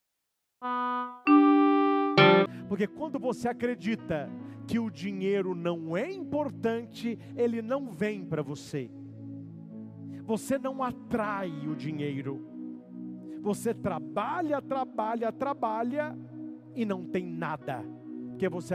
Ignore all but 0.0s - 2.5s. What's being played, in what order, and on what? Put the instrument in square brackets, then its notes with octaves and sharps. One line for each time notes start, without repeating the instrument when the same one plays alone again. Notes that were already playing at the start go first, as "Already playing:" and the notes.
[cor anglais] B3
[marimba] D4 [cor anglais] G4
[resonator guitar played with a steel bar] F3 G3